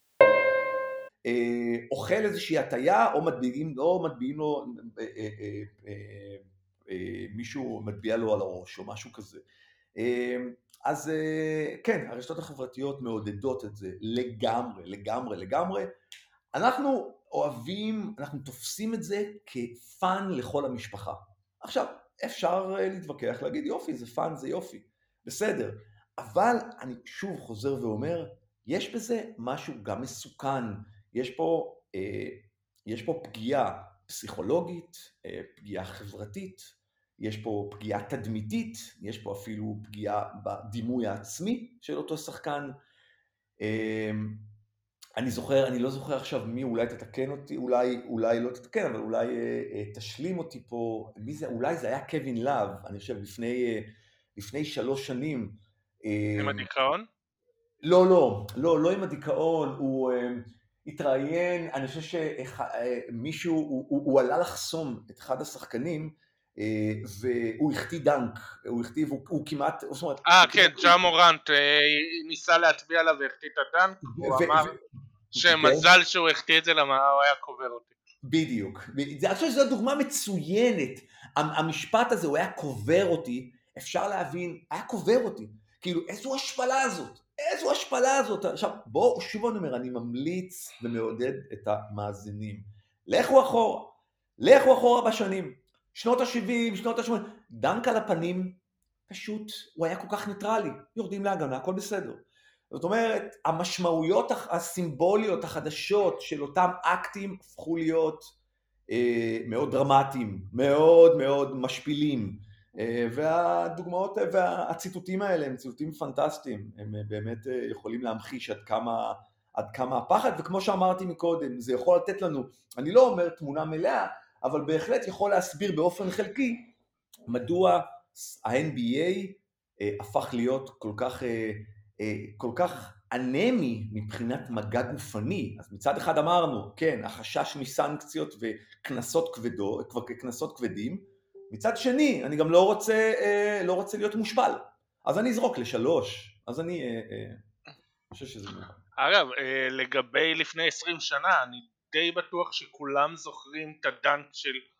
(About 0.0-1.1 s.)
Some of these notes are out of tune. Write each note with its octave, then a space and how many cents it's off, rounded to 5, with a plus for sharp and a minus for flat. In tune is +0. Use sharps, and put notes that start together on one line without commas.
C5 +15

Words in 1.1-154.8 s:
אה, אוכל איזושהי הטיה, או מטביעים, או מטביעים לו, אה, אה, אה, אה, אה, מישהו מטביע לו על הראש, או משהו כזה. אה, אז אה, כן, הרשתות החברתיות מעודדות את זה לגמרי, לגמרי, לגמרי. אנחנו אוהבים, אנחנו תופסים את זה כפאן לכל המשפחה. עכשיו, אפשר אה, להתווכח, להגיד יופי, זה fun, זה יופי. בסדר, אבל אני שוב חוזר ואומר, יש בזה משהו גם מסוכן, יש פה, אה, יש פה פגיעה פסיכולוגית, אה, פגיעה חברתית, יש פה פגיעה תדמיתית, יש פה אפילו פגיעה בדימוי העצמי של אותו שחקן. אה, אני זוכר, אני לא זוכר עכשיו מי, אולי תתקן אותי, אולי, אולי לא תתקן, אבל אולי אה, אה, תשלים אותי פה, מי זה, אולי זה היה קווין לאב, אני חושב, לפני... אה, לפני שלוש שנים. עם הדיכאון? לא, לא, לא, לא עם הדיכאון, הוא uh, התראיין, אני חושב שמישהו, הוא, הוא, הוא עלה לחסום את אחד השחקנים, uh, והוא החטיא דנק, הוא החטיא, הוא כמעט, זאת אומרת... אה, כן, ג'ה מורנט ניסה להטביע עליו והחטיא את הדנק, הוא אמר שמזל שהוא החטיא את זה, למה הוא היה קובר אותי. בדיוק. אני חושב שזו דוגמה מצוינת. המשפט הזה, הוא היה קובר אותי, אפשר להבין, היה קובר אותי. כאילו, איזו השפלה זאת. איזו השפלה זאת. עכשיו, בואו, שוב אני אומר, אני ממליץ ומעודד את המאזינים. לכו אחורה. לכו אחורה בשנים. שנות ה-70, שנות ה-80. דנק על הפנים, פשוט, הוא היה כל כך ניטרלי. יורדים להגנה, הכל בסדר. זאת אומרת, המשמעויות הסימבוליות החדשות של אותם אקטים הפכו להיות אה, מאוד דרמטיים, מאוד מאוד משפילים. אה, והדוגמאות והציטוטים האלה הם ציטוטים פנטסטיים, הם באמת אה, יכולים להמחיש עד כמה, עד כמה הפחד, וכמו שאמרתי מקודם, זה יכול לתת לנו, אני לא אומר תמונה מלאה, אבל בהחלט יכול להסביר באופן חלקי מדוע ה-NBA אה, הפך להיות כל כך אה, כל כך אנמי מבחינת מגע גופני, אז מצד אחד אמרנו, כן, החשש מסנקציות וקנסות כבדות, כבר כקנסות כבדים, מצד שני, אני גם לא רוצה, אה, לא רוצה להיות מושפל, אז אני אזרוק לשלוש, אז אני אה, חושב שזה... אגב, לגבי לפני עשרים שנה, אני די בטוח שכולם זוכרים את הדנק של